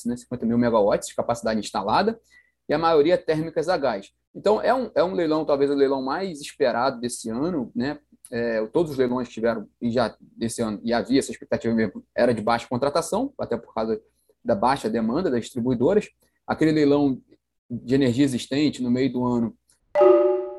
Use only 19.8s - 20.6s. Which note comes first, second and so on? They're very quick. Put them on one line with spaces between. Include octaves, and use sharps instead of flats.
D5 G#5 F#4 F4